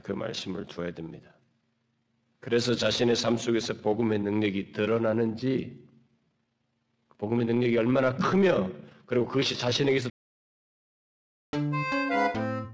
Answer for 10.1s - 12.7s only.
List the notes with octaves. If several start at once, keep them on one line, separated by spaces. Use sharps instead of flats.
D3
C5
C#4
G#2 B4 F5
A2 C4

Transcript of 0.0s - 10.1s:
그 말씀을 두어야 됩니다. 그래서 자신의 삶 속에서 복음의 능력이 드러나는지, 복음의 능력이 얼마나 크며, 그리고 그것이 자신에게서